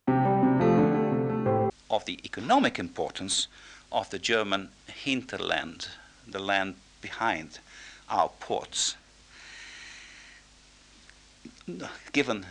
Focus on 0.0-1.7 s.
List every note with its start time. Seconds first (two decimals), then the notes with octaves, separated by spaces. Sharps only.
0.07 C3 G4
0.25 G3
0.43 C3
0.60 F3 A3
0.78 D3
0.95 A3
1.11 C3
1.30 A3
1.46 A2 G4 C5